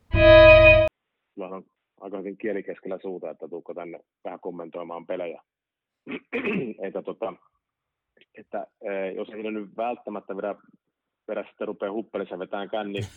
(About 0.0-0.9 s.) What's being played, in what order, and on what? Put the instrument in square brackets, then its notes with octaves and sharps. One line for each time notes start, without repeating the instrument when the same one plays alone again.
[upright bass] D#1 G#2 [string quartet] E4 D#5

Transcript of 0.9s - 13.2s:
sulla on aika hyvin kieli keskellä suuta, että tuukko tänne vähän kommentoimaan pelejä. että, tota, että e, jos ei nyt välttämättä vedä, vedä sitten rupeaa huppelissa vetämään känni